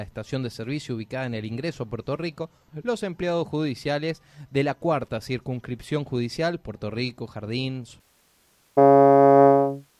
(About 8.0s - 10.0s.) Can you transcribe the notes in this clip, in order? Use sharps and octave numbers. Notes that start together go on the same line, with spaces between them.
C#3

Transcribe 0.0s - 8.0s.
estación de servicio ubicada en el ingreso a Puerto Rico, los empleados judiciales de la cuarta circunscripción judicial, Puerto Rico, Jardín,